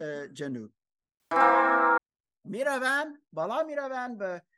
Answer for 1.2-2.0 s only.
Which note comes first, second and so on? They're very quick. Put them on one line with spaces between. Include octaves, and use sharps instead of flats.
E3 C4 A#3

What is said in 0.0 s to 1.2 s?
جنوب.